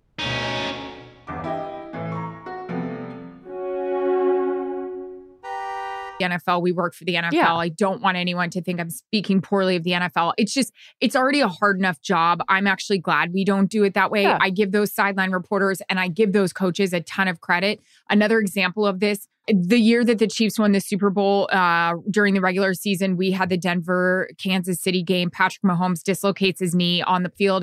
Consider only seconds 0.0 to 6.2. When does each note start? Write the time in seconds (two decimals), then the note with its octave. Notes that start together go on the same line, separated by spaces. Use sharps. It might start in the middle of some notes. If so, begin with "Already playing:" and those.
0.19 D2 B2 C#4 D#4
1.27 G1 E2 D6
1.44 E4 G4 D#5
1.93 A2 E3
2.12 A#5 C#6
2.46 F#4
2.69 C3 F3 G3 A3 B3
3.46 C#4 F#4
5.43 G4 B4 G5 A#5